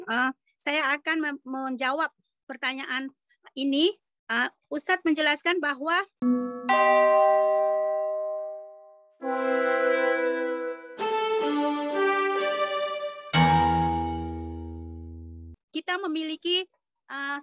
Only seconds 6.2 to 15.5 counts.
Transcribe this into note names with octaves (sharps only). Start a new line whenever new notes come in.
B3
G4 D#5 G5 C6
C4 E4 B4
A4
D4
G4
D5
E2 A#4 F#5